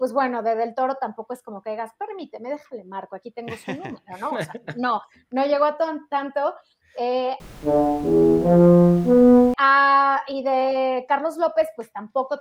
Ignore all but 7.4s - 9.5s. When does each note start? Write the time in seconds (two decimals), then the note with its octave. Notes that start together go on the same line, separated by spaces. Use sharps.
7.65 D3
8.03 E2
8.41 F3
9.06 B3